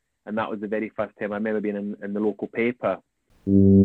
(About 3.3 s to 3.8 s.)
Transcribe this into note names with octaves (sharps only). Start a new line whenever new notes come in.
G2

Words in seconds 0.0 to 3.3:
and that was the very first time I remember being in, in the local paper,